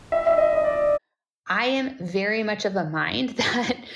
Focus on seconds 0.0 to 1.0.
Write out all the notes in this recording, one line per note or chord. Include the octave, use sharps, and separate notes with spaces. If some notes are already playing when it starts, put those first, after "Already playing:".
E5
E5
D#5
D#5
D5